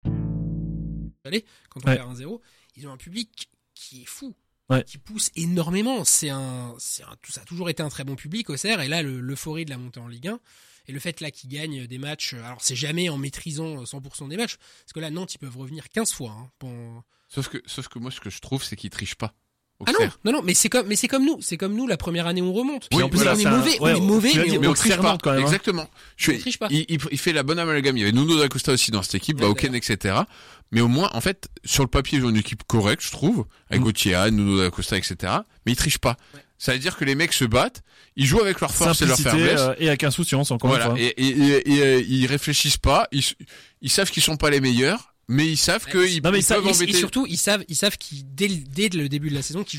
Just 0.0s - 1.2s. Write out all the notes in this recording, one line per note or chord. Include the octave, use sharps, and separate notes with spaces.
A1 A2 D3 E3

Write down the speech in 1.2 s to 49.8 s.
aller quand on Ouais. perd 1-0. Ils ont un public qui est fou, Ouais. qui pousse énormément. C'est un, c'est un, tout ça a toujours été un très bon public au CER et là le- l'euphorie de la montée en Ligue 1 et le fait là qu'ils gagnent des matchs. euh, Alors c'est jamais en maîtrisant euh, 100% des matchs parce que là Nantes ils peuvent revenir 15 fois. Hein, pour- Sauf que sauf que moi ce que je trouve c'est qu'ils trichent pas. Ah non, non, non, mais c'est comme, mais c'est comme nous, c'est comme nous la première année où on remonte. Oui, en plus, voilà, là, on est c'est un- mauvais, ouais, on est mauvais, l'as mais on- mais on on triche pas. Quand même. hein. Exactement. Je On triche pas. Il, il, il fait la bonne amalgame. Il y avait Nuno da Costa aussi dans cette équipe, Ouais, Bauken, etc. Mais au moins, en fait, sur le papier, ils ont une équipe correcte, je trouve, avec Mm. Gauthier, Hahn, Nuno da Costa, etc. Mais ils trichent pas. Ouais. Ça veut dire que les mecs se battent, ils jouent avec leur force et leur Simplicité faiblesse. euh, et avec insouciance encore une voilà. fois. Et, et, et, et, euh, ils réfléchissent pas. Ils, ils savent qu'ils sont pas les meilleurs, mais ils savent Ouais, qu'ils ils peuvent Et, et embêter. surtout, ils savent, ils savent qu'ils dès, le- dès le début de la saison, qu'ils